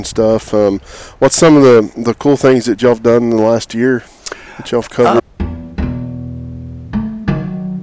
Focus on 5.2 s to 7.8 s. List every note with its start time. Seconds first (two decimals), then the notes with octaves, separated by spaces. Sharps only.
5.40 E2
5.78 E2 B2
6.93 A3
7.28 D#3 F#3